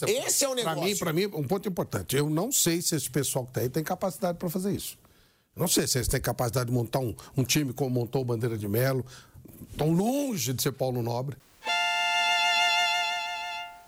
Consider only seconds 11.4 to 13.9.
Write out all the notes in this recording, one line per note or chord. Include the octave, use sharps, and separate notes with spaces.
F5 A5